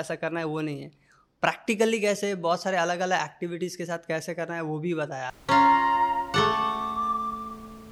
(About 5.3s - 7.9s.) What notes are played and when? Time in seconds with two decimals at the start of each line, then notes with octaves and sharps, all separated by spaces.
5.49 C#4 F4 A#5
6.34 A3 A4 F#5 D6